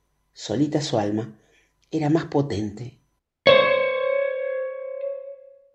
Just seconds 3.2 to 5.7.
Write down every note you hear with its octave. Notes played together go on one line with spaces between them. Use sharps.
C5 C#5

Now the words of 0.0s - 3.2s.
solita su alma, era más potente